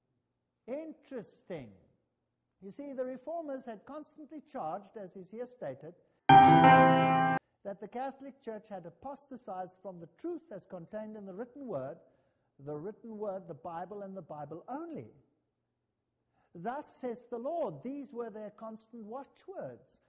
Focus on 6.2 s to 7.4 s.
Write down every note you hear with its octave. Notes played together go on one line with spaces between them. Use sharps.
C3 G5
E3
C4